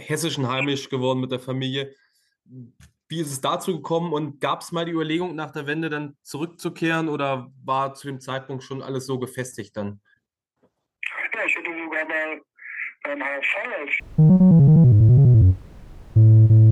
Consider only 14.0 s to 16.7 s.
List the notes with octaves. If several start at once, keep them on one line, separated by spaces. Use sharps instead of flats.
D#3
F#3
F#3
E3
C#3
D#3
E3
B2
G#2
A2
B2
C#3
B2
A2
F#2
A2
A2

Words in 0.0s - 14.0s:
Hessischen heimisch geworden mit der Familie. Wie ist es dazu gekommen und gab es mal die Überlegung, nach der Wende dann zurückzukehren oder war zu dem Zeitpunkt schon alles so gefestigt dann? Ja, ich hätte sogar mal beim HSV als